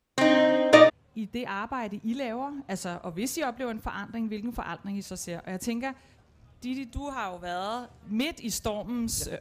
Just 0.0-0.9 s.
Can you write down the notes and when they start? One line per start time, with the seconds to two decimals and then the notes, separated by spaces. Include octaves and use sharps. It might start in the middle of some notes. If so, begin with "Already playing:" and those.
0.18 C4 D#4
0.73 A#2 D#4 D5 D#5